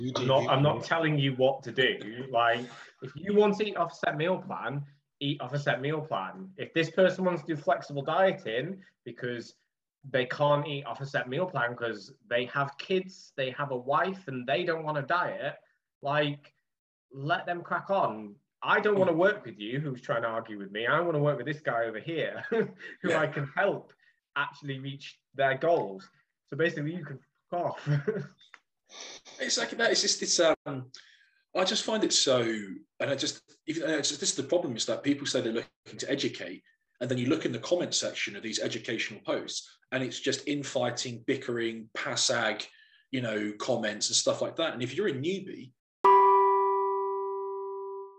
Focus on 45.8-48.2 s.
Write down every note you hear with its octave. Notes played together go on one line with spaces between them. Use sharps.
G4 B5 D6